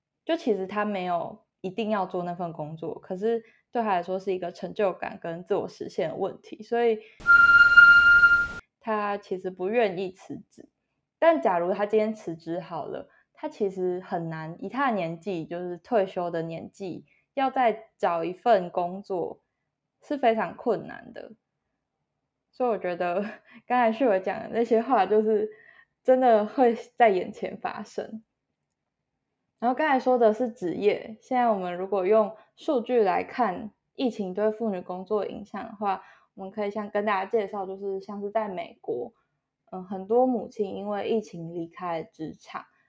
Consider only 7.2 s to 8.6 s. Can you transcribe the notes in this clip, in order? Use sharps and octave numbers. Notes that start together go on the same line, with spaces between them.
F6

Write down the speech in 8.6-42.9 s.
他其实不愿意辞职。但假如他今天辞职好了，他其实很难以他的年纪，就是退休的年纪，要再找一份工作是非常困难的。所以我觉得刚才旭伟讲的那些话，就是真的会在眼前发生。然后刚才说的是职业，现在我们如果用数据来看疫情对妇女工作影响的话，我们可以像跟大家介绍，就是像是在美国，嗯，很多母亲因为疫情离开了职场，